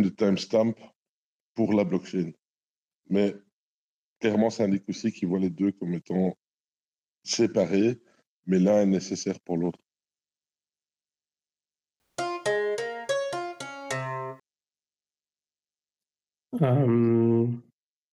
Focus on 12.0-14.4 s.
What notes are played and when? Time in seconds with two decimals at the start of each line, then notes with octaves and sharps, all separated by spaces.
12.18 F4
12.46 G#3
12.78 A#3
13.09 C#5
13.33 F4
13.60 C#4
13.91 C3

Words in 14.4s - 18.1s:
Euh...